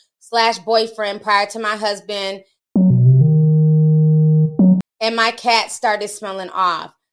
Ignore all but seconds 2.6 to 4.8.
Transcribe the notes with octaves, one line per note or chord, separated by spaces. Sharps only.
F#3
B2
C3
D#3
F#3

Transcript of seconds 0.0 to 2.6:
slash boyfriend prior to my husband,